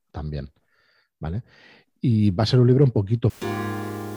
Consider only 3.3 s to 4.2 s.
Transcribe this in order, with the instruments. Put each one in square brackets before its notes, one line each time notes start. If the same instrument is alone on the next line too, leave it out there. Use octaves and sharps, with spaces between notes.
[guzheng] G#2 [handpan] A#3 F4 G4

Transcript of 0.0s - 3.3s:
también, ¿vale? Y va a ser un libro un poquito